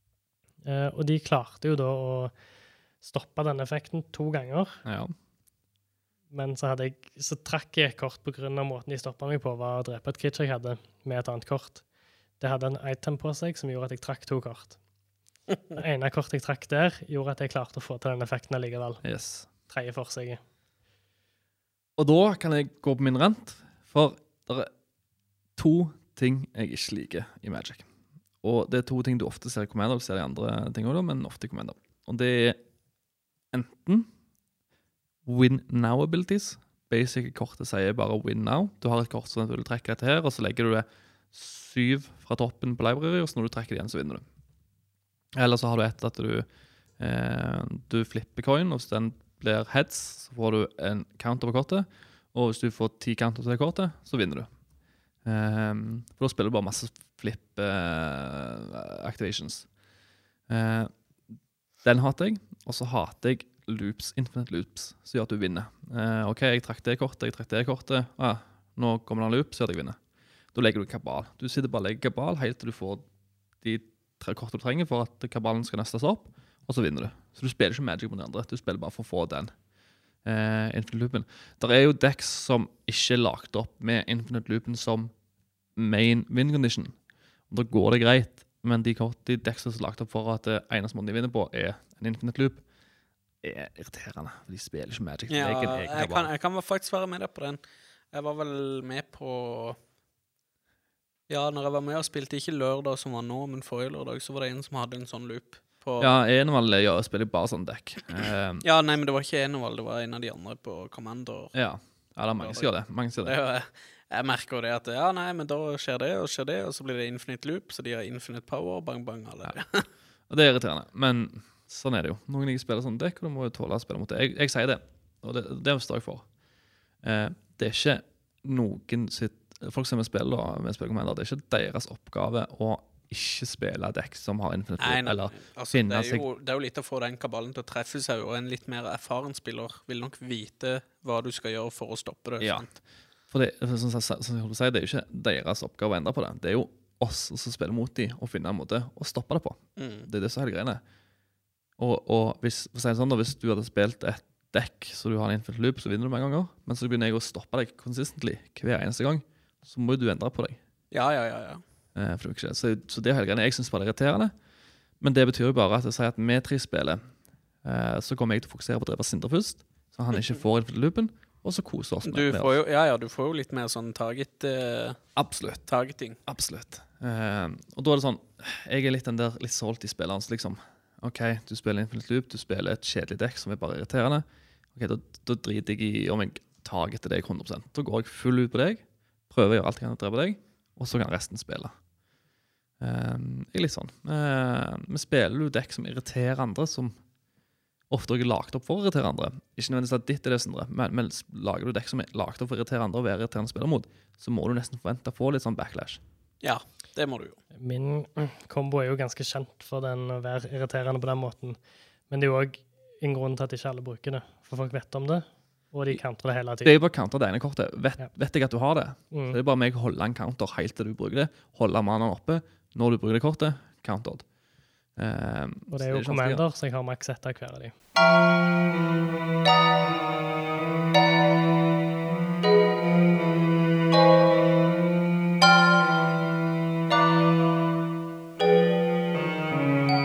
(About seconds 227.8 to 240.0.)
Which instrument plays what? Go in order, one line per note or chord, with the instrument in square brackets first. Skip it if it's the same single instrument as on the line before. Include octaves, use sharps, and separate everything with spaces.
[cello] F3 [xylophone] E5 G5 A#5 C#6 F6
[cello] E3
E3
[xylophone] D5 F#5 A#5 D#6
[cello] D#3
E3
[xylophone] D5 F#5 A#5
[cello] F3
[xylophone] G#4 B4 D#5 F#5 B5
[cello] F3
E3
[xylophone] C5 D#5 G#5 C#6
[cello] E3
F3
[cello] F3 [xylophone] D5 G5 C6 F6
[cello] E3
[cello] E3 [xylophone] D5 F5 A#5 D6 F#6
[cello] F3 [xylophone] G#4 B4 D5 G5
[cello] D#3
C#3
[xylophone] F#5